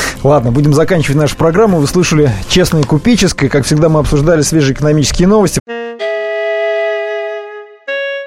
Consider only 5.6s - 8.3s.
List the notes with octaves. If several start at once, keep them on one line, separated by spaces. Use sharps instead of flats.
A#3
G#4 E5
C#5